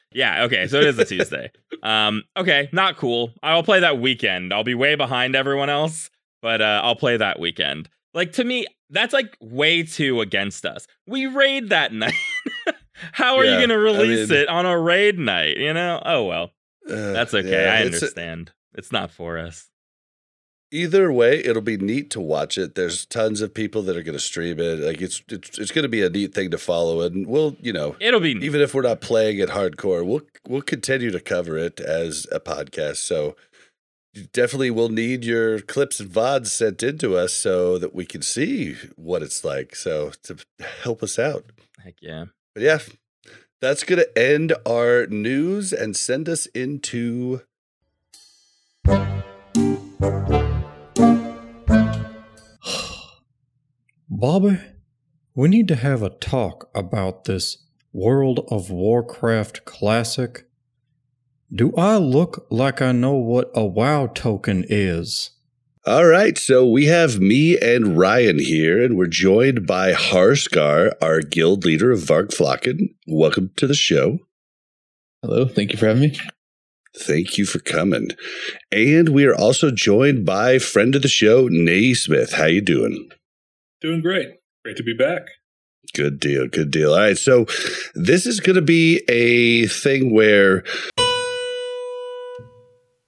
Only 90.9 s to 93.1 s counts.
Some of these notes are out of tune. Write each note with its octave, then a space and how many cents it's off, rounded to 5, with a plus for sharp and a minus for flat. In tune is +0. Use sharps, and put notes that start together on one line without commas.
B4 +0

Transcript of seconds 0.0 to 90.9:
Yeah, okay, so it is a Tuesday. Um, okay, not cool. I'll play that weekend. I'll be way behind everyone else, but uh, I'll play that weekend. Like to me, that's like way too against us. We raid that night. How are Yeah, you going to I release mean- it on a raid night? You know? Oh well, Uh, that's okay. yeah, I it's- understand. it's not for us. Either way, it'll be neat to watch it. There's tons of people that are going to stream it. Like it's it's, it's going to be a neat thing to follow, and we'll you know It'll be even if we're not playing it hardcore, we'll we'll continue to cover it as a podcast. So you definitely will need your clips and vods sent in to us so that we can see what it's like. So to help us out. heck yeah. But yeah, that's going to end our news and send us into Bobby, we need to have a talk about this World of Warcraft classic. Do I look like I know what a WoW token is? All right, so we have me and Ryan here, and we're joined by Harskar, our guild leader of Vargflocken. Welcome to the show. Hello, thank you for having me. Thank you for coming. And we are also joined by friend of the show, Naismith. How you doing? Doing great. Great to be back. Good deal. Good deal. All right. So this is going to be a thing where